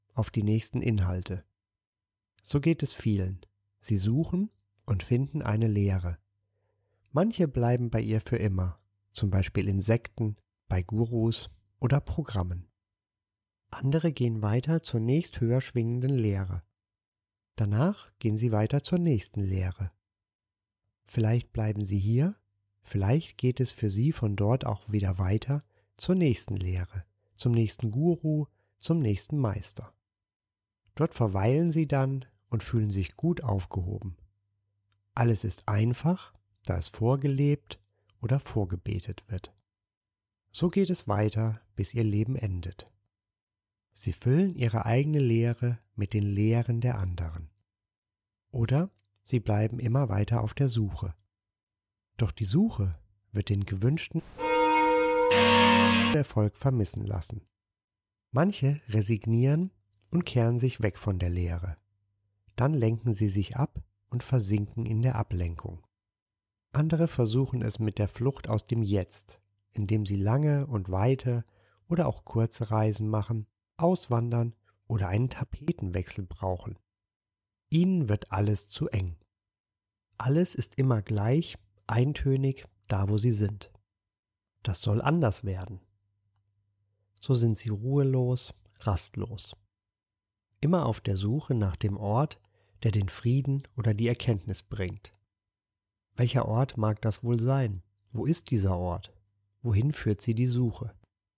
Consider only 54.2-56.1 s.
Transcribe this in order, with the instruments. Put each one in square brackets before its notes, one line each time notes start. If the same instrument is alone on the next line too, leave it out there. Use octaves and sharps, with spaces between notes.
[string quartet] D#4 [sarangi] A#4 [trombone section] B4
[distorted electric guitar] G2 [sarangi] A#3 [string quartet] C#5 D#5 C6